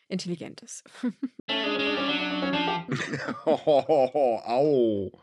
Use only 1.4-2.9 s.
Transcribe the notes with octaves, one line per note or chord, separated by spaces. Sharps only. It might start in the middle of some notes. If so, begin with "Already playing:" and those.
A3 C#4
G#3 D4
C#4
G#3
D4
G3 C#4
F#3 D4
D4
D4
C#4
F3 D4
G4